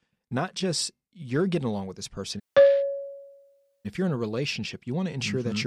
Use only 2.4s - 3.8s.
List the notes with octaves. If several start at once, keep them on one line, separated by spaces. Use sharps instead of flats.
C#5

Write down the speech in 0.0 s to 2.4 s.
Not just you're getting along with this person.